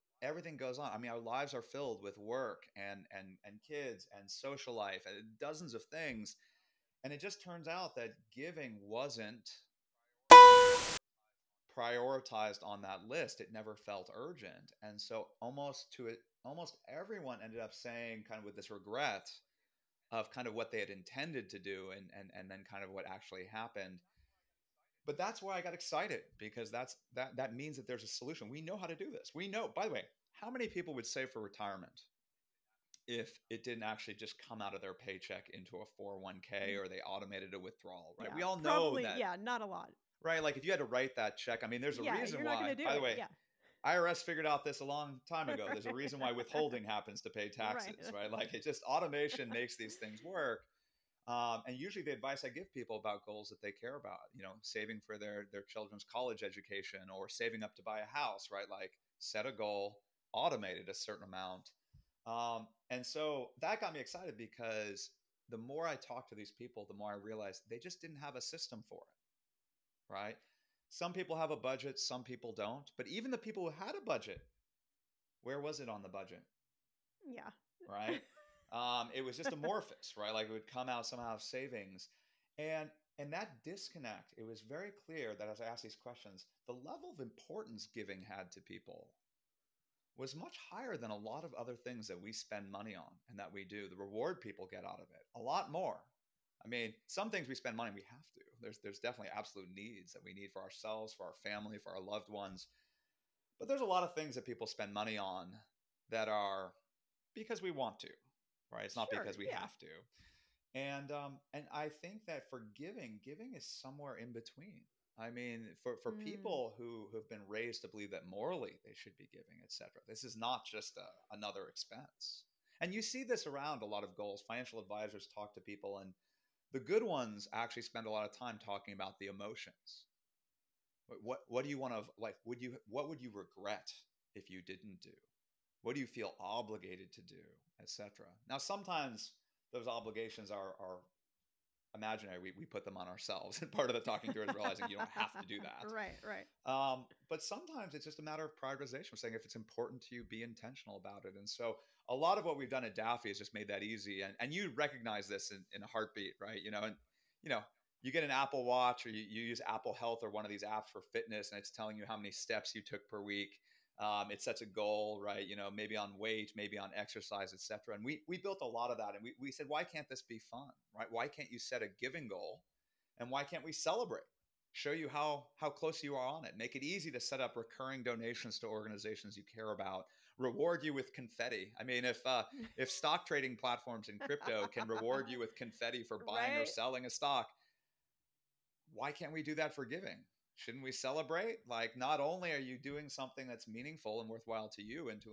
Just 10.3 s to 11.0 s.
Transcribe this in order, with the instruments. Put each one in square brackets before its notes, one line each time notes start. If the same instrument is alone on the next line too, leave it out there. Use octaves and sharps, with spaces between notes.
[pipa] B4